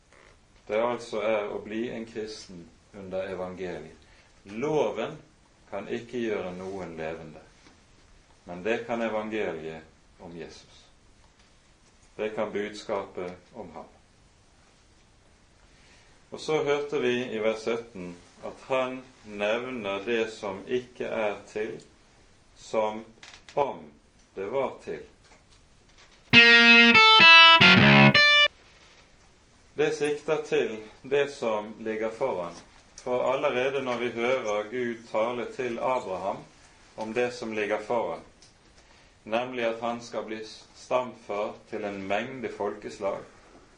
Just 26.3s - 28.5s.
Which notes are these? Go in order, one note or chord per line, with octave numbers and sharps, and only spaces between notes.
A#3
A4
E4
F#3 F5
C#2 A#2
D5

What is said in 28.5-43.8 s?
Det sikter til det som ligger foran. For allerede når vi hører Gud tale til Abraham om det som ligger foran, nemlig at han skal bli stamfar til en mengde folkeslag,